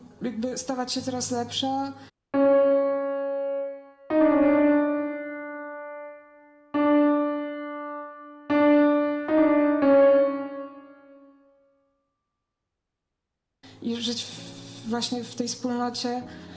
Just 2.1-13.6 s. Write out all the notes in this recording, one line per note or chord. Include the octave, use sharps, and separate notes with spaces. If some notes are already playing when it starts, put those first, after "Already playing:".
C#4
D#4
D4
C#4
D4
D4
D4
D#4
D4
C#4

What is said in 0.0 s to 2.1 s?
jakby stawać się coraz lepsza